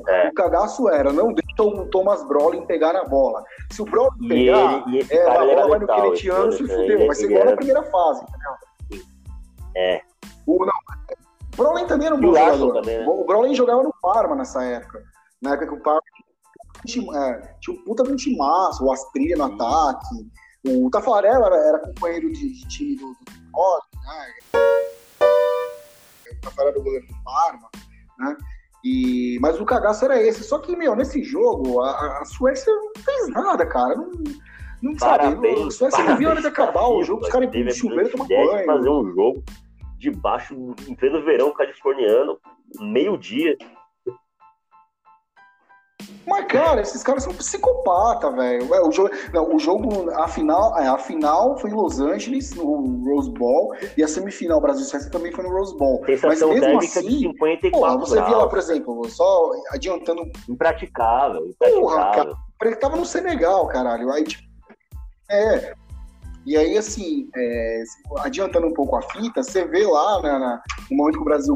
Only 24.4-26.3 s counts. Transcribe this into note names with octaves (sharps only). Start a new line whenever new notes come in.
A#4 C#5
B4 D5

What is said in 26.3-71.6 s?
O Tafarel era o goleiro do Parma, né? E, mas o cagaço era esse. Só que, meu, nesse jogo, a, a Suécia não fez nada, cara. Não, não parabéns, sabe. A Suécia não viu a hora de acabar o jogo, os caras iam chover tomar banho. fazer um jogo debaixo, em pleno verão californiano, meio-dia. Mas, cara, esses caras são psicopata, velho. O jogo, não, o jogo, a final, é, a final foi em Los Angeles, no Rose Bowl, e a semifinal Brasil-Suécia também foi no Rose Bowl. Sensação Mas mesmo assim, de 54 porra, você via lá, por exemplo, só adiantando... Impraticável, impraticável. Porra, cara, ele tava no Senegal, caralho. Aí, tipo, é... E aí, assim, é, adiantando um pouco a fita, você vê lá, né, na, no momento que o Brasil